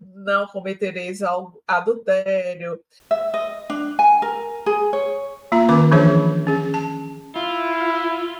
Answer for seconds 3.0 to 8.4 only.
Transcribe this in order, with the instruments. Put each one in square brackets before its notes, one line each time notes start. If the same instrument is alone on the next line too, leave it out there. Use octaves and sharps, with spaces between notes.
[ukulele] E5
D#5
D4
G#5
A#4
G#4
C#5
[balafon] A#3 F4 A#5
D#3 C#4 B4 D6
E3 F3 D4 G#4 C#5 E5
C#4 G#4
A5
[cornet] E4 [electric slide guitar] F4